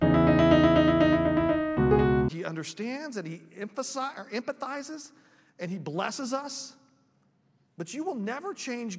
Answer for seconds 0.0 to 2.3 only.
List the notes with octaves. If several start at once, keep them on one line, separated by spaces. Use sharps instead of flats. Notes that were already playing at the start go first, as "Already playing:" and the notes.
E2 C#3 E3 D#4
E4
D#4
E4
D#4
E4
D#4
E4
D#4
E4
D#4
E4
D#4
C#2 B2 F#4
G#4
F#4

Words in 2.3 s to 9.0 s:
he understands and he empathizes and he blesses us. But you will never change